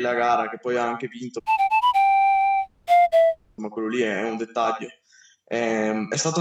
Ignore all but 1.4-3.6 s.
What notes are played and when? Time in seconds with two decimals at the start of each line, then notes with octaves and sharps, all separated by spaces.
1.47 A5
1.58 G5
1.70 A5
1.82 B5
1.94 G5
2.88 F5
3.12 E5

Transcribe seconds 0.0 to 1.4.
la gara, che poi ha anche vinto,